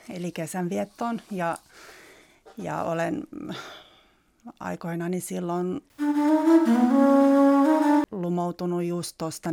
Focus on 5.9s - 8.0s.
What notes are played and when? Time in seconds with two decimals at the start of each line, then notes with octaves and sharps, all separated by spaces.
5.99 D4
6.15 D4
6.29 D#4
6.45 E4
6.65 A#3
6.75 B3
6.90 C#4
7.65 D#4
7.81 D4